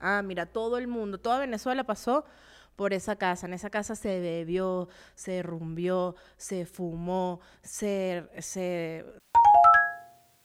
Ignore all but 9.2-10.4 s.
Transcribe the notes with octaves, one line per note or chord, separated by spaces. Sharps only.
A#5
G#5
F5
E6
G#6